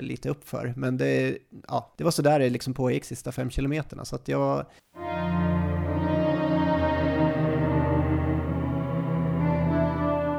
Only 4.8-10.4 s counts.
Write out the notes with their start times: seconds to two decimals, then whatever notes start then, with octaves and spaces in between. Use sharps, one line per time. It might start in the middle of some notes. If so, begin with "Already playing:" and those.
4.97 F2 D3 F3 D#4 F4
5.86 C#4 D#4
6.75 E2 C3 D#3
7.62 D4
8.07 C#4
8.50 E2 C3 E3
9.39 D4
9.68 D4 E4
9.97 D4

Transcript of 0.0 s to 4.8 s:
lite uppför. Men det, ja, det var så där det liksom pågick sista fem kilometerna. Så att jag var